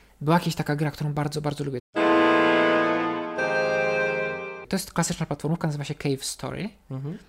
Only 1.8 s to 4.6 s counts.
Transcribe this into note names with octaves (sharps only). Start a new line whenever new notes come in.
A#2 F3 G#3 A3 B3 E4
F2 D#3 G#3 G4 C5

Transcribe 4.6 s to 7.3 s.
To jest klasyczna platformówka, nazywa się Cave Story. Mhm.